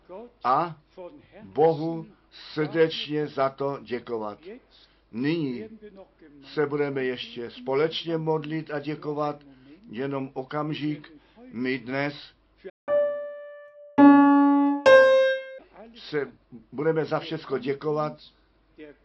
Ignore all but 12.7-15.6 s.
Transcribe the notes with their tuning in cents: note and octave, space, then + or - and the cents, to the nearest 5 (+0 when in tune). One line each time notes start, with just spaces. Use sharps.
D5 -15
C#4 +35
C5 +15